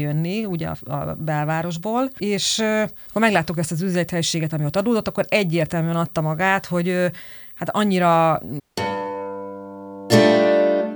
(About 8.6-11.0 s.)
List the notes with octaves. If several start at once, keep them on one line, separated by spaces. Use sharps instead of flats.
G2
G3 A3 D4 D#4 F4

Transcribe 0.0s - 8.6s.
jönni, ugye a, a belvárosból. És akkor megláttuk ezt az üzlethelyiséget, ami ott adódott, akkor egyértelműen adta magát, hogy hát annyira